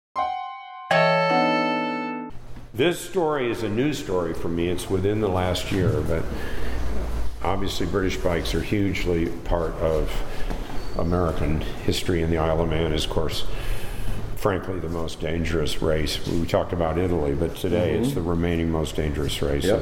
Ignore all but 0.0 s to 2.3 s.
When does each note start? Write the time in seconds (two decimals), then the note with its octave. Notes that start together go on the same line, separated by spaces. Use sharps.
0.16 F#5 G5 C6
0.91 E3 A4 C#5 D#5 G5
1.30 B3 D4 D#4 F#5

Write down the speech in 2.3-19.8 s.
this story is a new story for me. It's within the last year, but obviously British bikes are hugely part of American history, and the Isle of Man is, of course, frankly, the most dangerous race. We talked about Italy, but today it's mm-hmm. the remaining most dangerous race Yep.